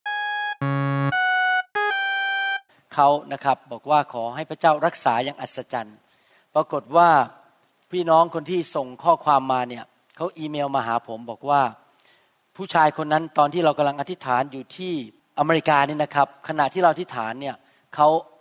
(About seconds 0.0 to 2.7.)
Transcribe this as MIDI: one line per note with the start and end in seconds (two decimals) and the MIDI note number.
0.06 0.53 80
0.61 1.09 49
1.12 1.60 78
1.75 1.90 68
1.90 2.56 79